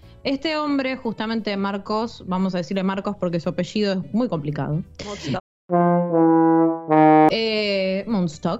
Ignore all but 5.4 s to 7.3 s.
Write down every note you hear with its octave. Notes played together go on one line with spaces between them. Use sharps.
F3
E3
D#3